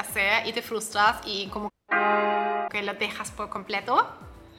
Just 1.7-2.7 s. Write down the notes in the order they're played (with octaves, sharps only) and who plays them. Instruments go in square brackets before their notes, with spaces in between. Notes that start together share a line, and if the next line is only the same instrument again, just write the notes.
[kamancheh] G#3 G#4 [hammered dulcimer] F4 G4 D#5